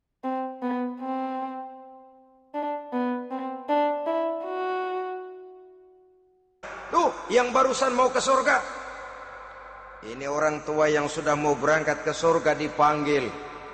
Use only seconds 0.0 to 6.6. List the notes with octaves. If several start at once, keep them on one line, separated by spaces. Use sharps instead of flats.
C4
B3
C4
D4
B3
C4
D4
E4
F#4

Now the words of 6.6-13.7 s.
Tuh, yang barusan mau ke surga. Ini orang tua yang sudah mau berangkat ke surga dipanggil.